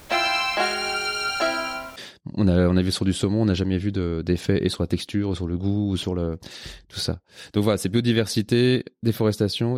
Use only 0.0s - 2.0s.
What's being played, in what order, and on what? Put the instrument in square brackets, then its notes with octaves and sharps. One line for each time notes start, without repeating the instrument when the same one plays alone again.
[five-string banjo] E4 F4 [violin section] G5 C6 E6
[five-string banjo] G#3 F#4 [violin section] G5 F6
[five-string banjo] C4 E4 E5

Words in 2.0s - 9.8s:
On a on a vu sur du saumon, on n'a jamais vu d'effet et sur la texture, sur le goût, ou sur le tout ça. Donc voilà, c'est biodiversité, déforestation.